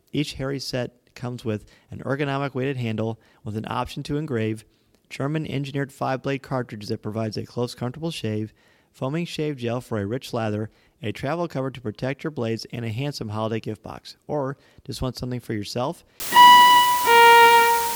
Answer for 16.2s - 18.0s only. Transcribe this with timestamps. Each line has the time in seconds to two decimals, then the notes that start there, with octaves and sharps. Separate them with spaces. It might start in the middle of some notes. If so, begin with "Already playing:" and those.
16.33 B5
17.06 A#4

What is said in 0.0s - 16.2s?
Each Harry set comes with an ergonomic weighted handle with an option to engrave German engineered five blade cartridge that provides a close, comfortable shave, foaming shave gel for a rich lather, a travel cover to protect your blades, and a handsome holiday gift box. Or just want something for yourself?